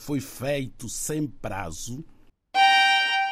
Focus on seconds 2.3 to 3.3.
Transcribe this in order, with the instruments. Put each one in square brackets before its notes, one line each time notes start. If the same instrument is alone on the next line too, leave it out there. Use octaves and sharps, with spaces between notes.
[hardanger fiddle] G5 A#5